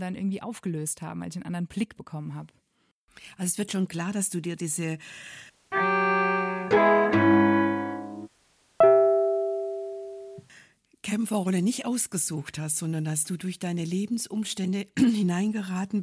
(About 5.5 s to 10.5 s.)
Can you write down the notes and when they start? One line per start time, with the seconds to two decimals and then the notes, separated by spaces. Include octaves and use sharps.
5.73 F#3 G4
6.71 G#3 B3 E4 G#4
7.13 G#2 C#4 E4 B4
8.80 G4 E5